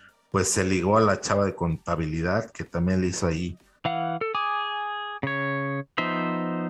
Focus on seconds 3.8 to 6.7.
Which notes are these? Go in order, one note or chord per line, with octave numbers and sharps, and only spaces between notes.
E3 F5 F#5
A4
G#4 G#5 D6 D#6
C#3 C#5
F3 B3 D#4 C5 E5